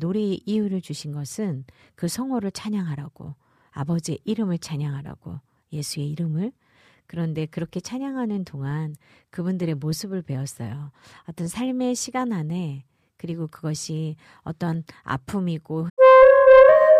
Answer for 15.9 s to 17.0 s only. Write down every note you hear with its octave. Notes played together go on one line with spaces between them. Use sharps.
C5
C#5
C5
C#5
D#5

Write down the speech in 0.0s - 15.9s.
노래의 이유를 주신 것은 그 성호를 찬양하라고, 아버지의 이름을 찬양하라고, 예수의 이름을. 그런데 그렇게 찬양하는 동안 그분들의 모습을 배웠어요. 어떤 삶의 시간 안에 그리고 그것이 어떤 아픔이고